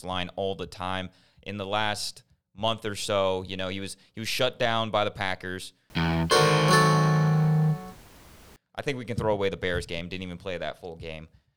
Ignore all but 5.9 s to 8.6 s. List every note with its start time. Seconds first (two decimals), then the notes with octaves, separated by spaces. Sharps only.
5.96 E2
6.31 D3 D#3 F#4 A#4 C5
6.68 F#3 F#4 A4